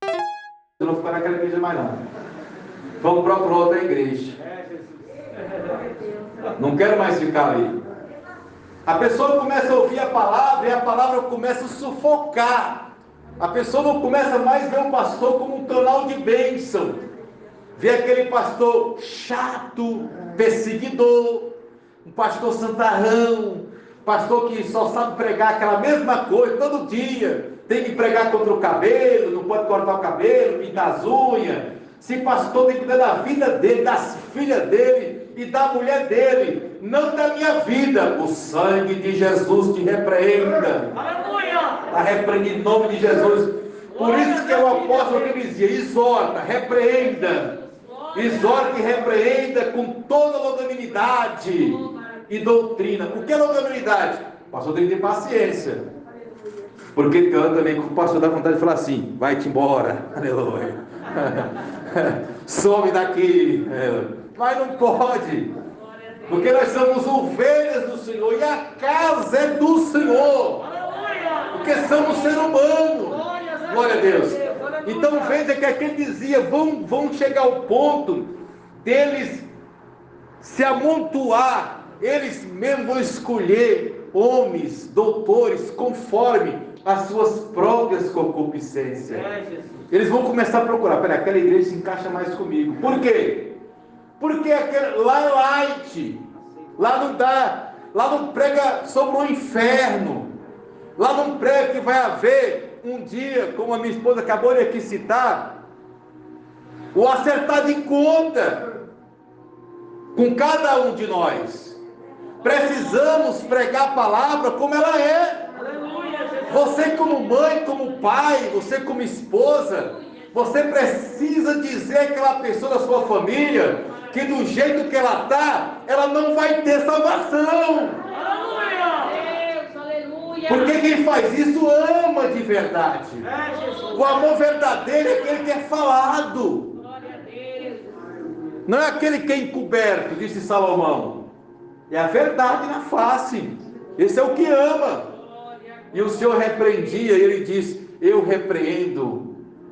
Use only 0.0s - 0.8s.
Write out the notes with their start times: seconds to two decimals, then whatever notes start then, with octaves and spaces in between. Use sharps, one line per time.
0.02 G4
0.08 E5
0.13 F4
0.19 G#5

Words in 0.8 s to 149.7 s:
Eu não vou ficar naquela igreja mais não. Vamos para outra igreja. Não quero mais ficar ali. A pessoa começa a ouvir a palavra e a palavra começa a sufocar. A pessoa não começa mais a ver o pastor como um canal de bênção. Vê aquele pastor chato, perseguidor, um pastor santarrão, pastor que só sabe pregar aquela mesma coisa todo dia. Tem que pregar contra o cabelo, não pode cortar o cabelo, pintar as unhas. Se pastor tem que cuidar da vida dele, das filhas dele e da mulher dele, não da minha vida. O sangue de Jesus te repreenda. Aleluia! Está repreendendo em nome de Jesus. Por isso que o apóstolo que dizia: exorta, repreenda. Exorta e repreenda com toda longanimidade e doutrina. O que é longanimidade? O pastor tem que ter paciência. Porque tem também que o pastor dá vontade de falar assim: vai-te embora. Aleluia. Some daqui. Mas não pode. Porque nós somos ovelhas do Senhor e a casa é do Senhor. Porque somos ser humano. Glória a Deus. Então veja que aquele dizia: vão, vão chegar ao ponto deles se amontoar, eles mesmos vão escolher homens, doutores, conforme as suas próprias concupiscências. Eles vão começar a procurar, peraí, aquela igreja se encaixa mais comigo. Por quê? Porque aquele, lá é light, lá não dá, lá não prega sobre o inferno, lá não prega que vai haver um dia, como a minha esposa acabou de aqui citar, o acertar de conta com cada um de nós. Precisamos pregar a palavra como ela é. Você, como mãe, como pai, você, como esposa, você precisa dizer àquela pessoa da sua família que do jeito que ela está, ela não vai ter salvação. Porque quem faz isso ama de verdade. O amor verdadeiro é aquele que é falado. Não é aquele que é encoberto, disse Salomão. É a verdade na face. Esse é o que ama. E o Senhor repreendia, e ele diz: Eu repreendo,